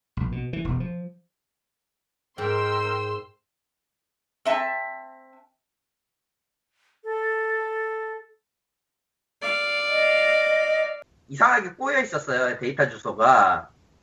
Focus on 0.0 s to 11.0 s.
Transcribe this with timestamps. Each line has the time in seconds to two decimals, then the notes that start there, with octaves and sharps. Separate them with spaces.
0.17 A#1
0.32 B2
0.53 E3
0.65 E1
0.80 F3
2.38 G#2 A#4 G5 C6 E6
4.45 C4 E5 A5
7.04 A4
9.41 D5 F5
9.88 D#5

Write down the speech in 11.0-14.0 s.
이상하게 꼬여 있었어요 데이터 주소가